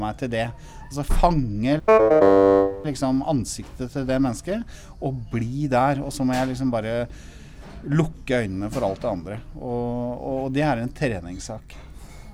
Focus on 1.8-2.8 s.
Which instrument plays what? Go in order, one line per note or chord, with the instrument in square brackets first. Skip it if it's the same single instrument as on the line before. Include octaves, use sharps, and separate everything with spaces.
[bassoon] A3
A2
D#3
G2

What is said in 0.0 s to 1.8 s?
meg til det. Altså fange